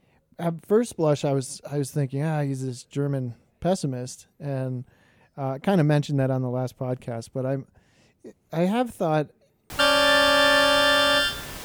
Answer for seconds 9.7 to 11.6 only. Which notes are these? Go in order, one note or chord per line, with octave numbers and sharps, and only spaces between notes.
C#4 D5 A5 F6 G6 A6